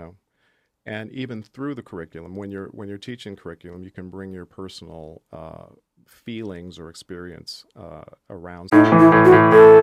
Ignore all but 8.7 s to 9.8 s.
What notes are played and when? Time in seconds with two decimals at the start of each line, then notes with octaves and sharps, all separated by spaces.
8.72 A2 D#4
8.92 E3
8.99 E4
9.12 A2
9.25 F#4
9.32 A2
9.52 A2 A4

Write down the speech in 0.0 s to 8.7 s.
know, and even through the curriculum when you're when you're teaching curriculum you can bring your personal uh, feelings or experience uh, around